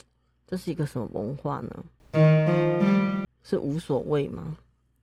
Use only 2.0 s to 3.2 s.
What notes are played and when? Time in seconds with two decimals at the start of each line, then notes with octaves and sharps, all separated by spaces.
2.14 D#3
2.47 F3
2.80 G3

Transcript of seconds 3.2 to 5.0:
是无所谓吗？